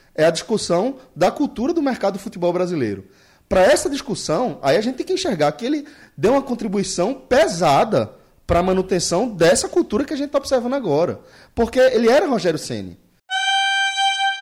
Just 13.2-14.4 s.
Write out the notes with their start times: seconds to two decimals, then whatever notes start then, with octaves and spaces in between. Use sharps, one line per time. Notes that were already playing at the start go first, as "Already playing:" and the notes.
13.32 G5